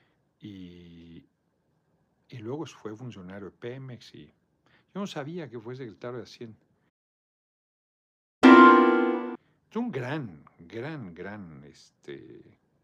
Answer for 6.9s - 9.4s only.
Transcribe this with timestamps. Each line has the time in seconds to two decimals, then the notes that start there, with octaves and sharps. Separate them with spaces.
8.43 B3 C4 D4 E4 F4 A#4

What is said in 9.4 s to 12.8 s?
Es un gran, gran, gran este,